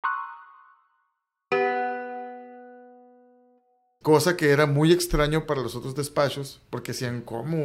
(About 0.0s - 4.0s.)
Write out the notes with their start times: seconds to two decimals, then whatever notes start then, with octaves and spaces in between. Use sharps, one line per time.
0.04 A#5 C6 C#6 D#6 E6 F#6
1.52 B3 G4